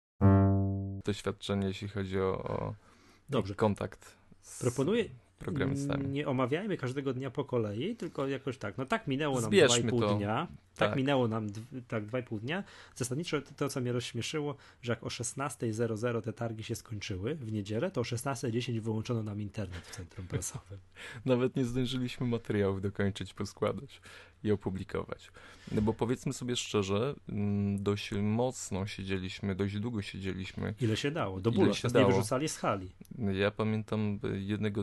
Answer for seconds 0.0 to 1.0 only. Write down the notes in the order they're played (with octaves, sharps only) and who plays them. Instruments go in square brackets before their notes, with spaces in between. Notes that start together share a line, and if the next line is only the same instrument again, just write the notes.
[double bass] G2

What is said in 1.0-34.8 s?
doświadczenie, jeśli chodzi o, o Dobrze. kontakt. Z... Proponuję programistami. Nie omawiajmy każdego dnia po kolei, tylko jakoś tak. No tak minęło nam Zbierzmy 2,5 dnia. Tak, tak, minęło nam tak 2,5 dnia. Zasadniczo to, to, co mnie rozśmieszyło, że jak o 16.00 te targi się skończyły w niedzielę, to o 16.10 wyłączono nam internet w centrum prasowym. Nawet nie zdążyliśmy materiałów dokończyć, poskładać i opublikować. No bo powiedzmy sobie szczerze, mm, dość mocno siedzieliśmy, dość długo siedzieliśmy. Ile się dało? Do bólu się nie wyrzucali z hali. Ja pamiętam jednego